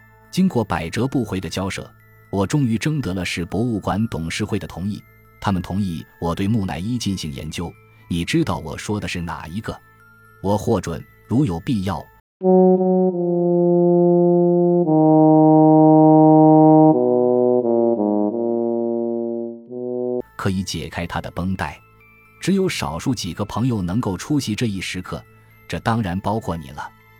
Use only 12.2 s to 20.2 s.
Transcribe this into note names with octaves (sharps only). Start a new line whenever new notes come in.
F#3
F#3
F3
D#3
B2
A#2
G#2
A#2
B2